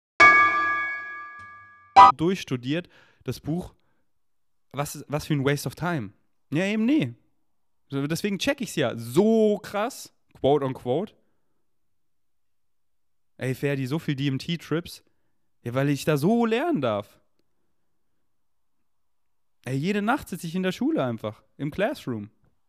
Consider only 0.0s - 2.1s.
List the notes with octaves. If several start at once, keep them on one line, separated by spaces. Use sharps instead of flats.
D6 G#6 C#7
G5 B5 D6 D#6